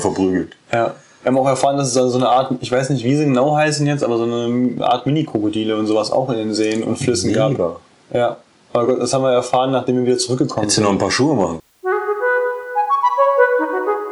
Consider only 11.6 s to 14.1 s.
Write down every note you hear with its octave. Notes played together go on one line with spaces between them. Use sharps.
F#4
G#4
G#4
B4
G#5
C#6
B5
C#5
B4
D#4
F#4
G#4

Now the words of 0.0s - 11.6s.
verprügelt. Ja. Wir haben auch erfahren, dass es da so eine Art, ich weiß nicht, wie sie genau heißen jetzt, aber so eine Art Mini-Krokodile und sowas auch in den Seen und Flüssen gab. Mega. Ja. Aber Gott, das haben wir erfahren, nachdem wir wieder zurückgekommen Hättest du sind. noch ein paar Schuhe machen